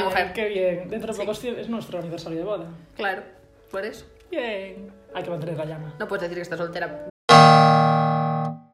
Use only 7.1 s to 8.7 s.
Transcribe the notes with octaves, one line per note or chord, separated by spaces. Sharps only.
A#2 D#3